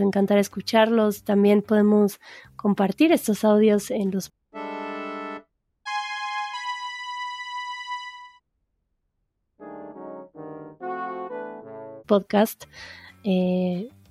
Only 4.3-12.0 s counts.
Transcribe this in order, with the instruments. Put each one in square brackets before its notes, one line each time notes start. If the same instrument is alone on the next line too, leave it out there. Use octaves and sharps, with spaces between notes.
[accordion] G3 G#3 D4 A4 E5
[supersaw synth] G#5 C6
B5
[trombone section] D#2 D#3 G3 A3 D4 G#4
D3 F#3 G#3 C#4 D#4
D2 G2 D3 D#3
F3 A3 C4 F#4
E3 A3 B3 D4 B4
A2 C#3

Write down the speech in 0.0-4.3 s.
encantará escucharlos. También podemos compartir estos audios en los